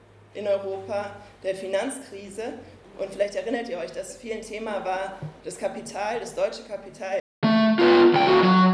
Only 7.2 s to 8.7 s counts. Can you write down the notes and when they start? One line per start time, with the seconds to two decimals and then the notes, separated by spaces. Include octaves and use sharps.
7.44 A3
7.79 B3 F4
8.13 C#2 G5
8.27 A2 F#4
8.43 F#3